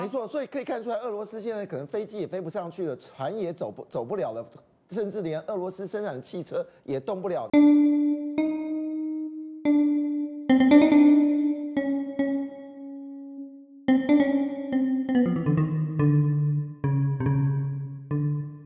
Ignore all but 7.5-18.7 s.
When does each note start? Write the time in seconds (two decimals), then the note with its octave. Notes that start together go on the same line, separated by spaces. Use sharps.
7.53 D4
8.38 D#4
9.65 D4
10.50 C4
10.60 C4
10.71 D4
10.82 D#4
10.92 D4
11.77 C#4
12.19 C#4
13.88 C4
14.09 D4
14.20 C#4
14.73 C4
15.09 C4
15.15 B3
15.26 F3
15.36 E3
15.46 D3
15.57 D#3
15.99 D3
16.84 C#3
17.20 C3
17.26 C#3
18.11 D3